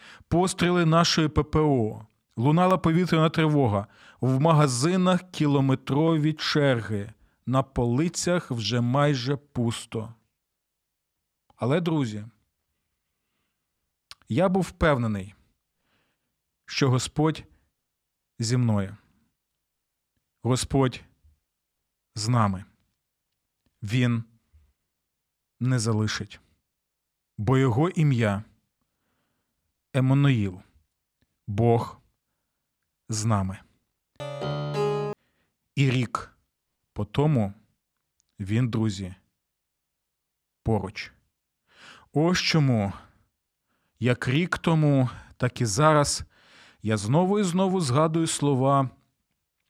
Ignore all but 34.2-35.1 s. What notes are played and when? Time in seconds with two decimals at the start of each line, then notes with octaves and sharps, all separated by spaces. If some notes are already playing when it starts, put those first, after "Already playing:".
Already playing: C#3 D4
34.42 D2
34.74 G#3